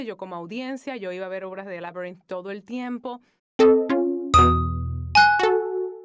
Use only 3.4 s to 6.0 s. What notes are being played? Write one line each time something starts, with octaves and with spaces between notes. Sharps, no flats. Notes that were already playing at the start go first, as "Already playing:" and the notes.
C4 A4 D#5
C#4 F4
E2 B2 D#6
G#5 F#6
F#4 A4